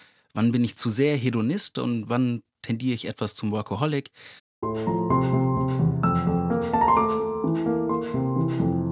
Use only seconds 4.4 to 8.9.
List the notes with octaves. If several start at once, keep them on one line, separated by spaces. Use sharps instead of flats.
A2 C6
F3 A#5
C3 C6
C3
C3
E2
F2 E6
F2
A#3
A#3 A5
A#5
C6
A3 D6
A3
E3
A#3
A#3 C6
C3
E3
F2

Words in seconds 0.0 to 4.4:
wann bin ich zu sehr Hedonist und wann tendiere ich etwas zum Workaholic.